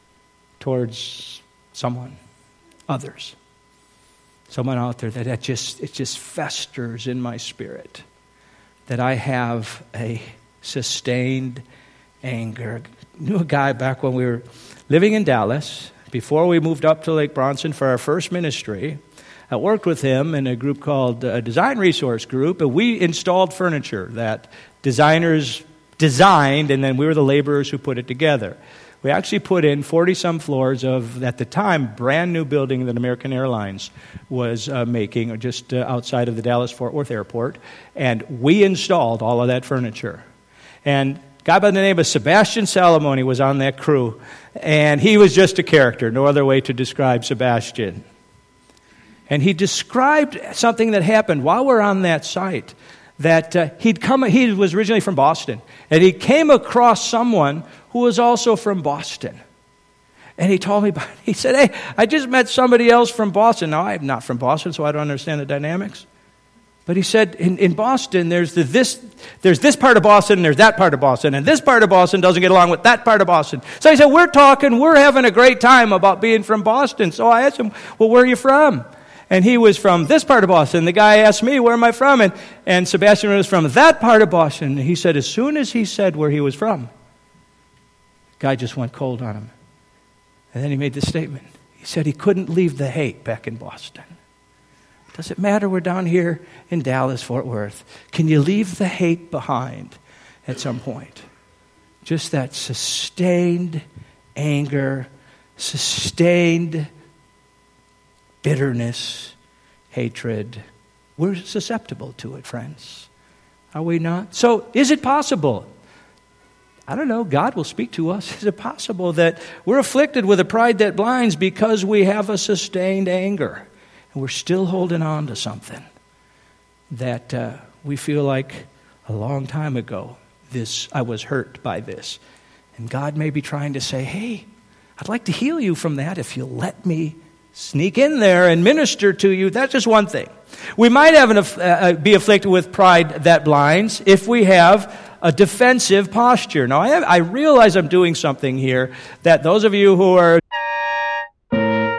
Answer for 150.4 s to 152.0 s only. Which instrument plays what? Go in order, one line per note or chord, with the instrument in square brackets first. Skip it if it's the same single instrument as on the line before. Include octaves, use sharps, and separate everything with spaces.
[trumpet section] D5 G#5 A#5
[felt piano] A2 [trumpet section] A#4